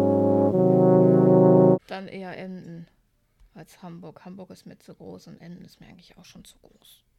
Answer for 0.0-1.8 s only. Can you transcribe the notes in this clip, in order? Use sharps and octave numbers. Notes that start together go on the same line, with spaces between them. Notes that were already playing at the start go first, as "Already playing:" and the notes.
Already playing: G#2 F#3 C#4
C3 D#3 F#3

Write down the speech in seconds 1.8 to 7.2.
Dann eher Emden als Hamburg. Hamburg ist mir zu groß und Emden ist mir eigentlich auch schon zu groß.